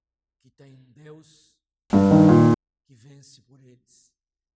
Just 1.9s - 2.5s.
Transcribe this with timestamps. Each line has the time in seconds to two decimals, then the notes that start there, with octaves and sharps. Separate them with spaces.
1.93 G2
2.11 D#3
2.28 A#2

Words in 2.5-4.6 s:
que vence por eles.